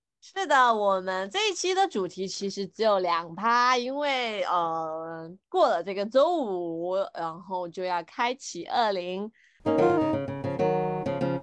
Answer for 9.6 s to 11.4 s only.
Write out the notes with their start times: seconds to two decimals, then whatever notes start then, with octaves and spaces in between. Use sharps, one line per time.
9.66 A#3 C#4 D#4
9.78 D#3 F#3
9.82 F4
9.89 D#3
9.97 C#3 D#4
10.13 C#3
10.28 C#3
10.44 C#3 F3
10.59 D#3 F#3
11.06 C#3 F3
11.21 C#3 F3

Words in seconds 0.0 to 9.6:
是的，我们这一期的主题其实只有两趴，因为呃过了这个周五，然后就要开启二零